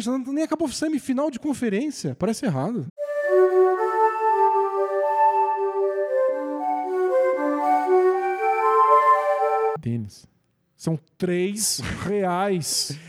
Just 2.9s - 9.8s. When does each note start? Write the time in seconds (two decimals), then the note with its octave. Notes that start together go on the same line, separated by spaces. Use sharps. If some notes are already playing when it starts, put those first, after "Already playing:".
2.98 D5
3.24 F#4
3.49 F#4
3.75 A4
4.00 A5
4.26 G4
4.52 G4
4.77 D5
5.04 A5
5.29 G4
5.55 G4
5.81 D5
6.06 C5
6.31 D4
6.57 F#5
6.83 F#4
7.09 C5
7.34 D4
7.60 F#5
7.85 F#4
8.12 G5
8.37 A4
8.62 C6
8.88 D5
9.14 G5
9.39 A4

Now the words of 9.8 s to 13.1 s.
Tênis. São três reais.